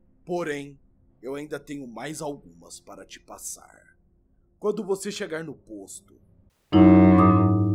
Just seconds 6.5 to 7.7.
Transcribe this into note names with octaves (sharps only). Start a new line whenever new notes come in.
F#2 D#4 E4
G#2 D6 D#6